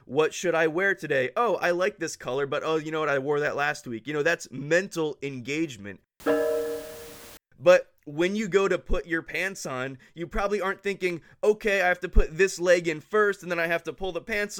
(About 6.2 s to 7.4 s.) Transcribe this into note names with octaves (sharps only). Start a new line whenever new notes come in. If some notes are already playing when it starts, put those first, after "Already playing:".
D4 A#4 D5 D#5 B5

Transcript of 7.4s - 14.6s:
but when you go to put your pants on, you probably aren't thinking, okay, I have to put this leg in first and then I have to pull the pants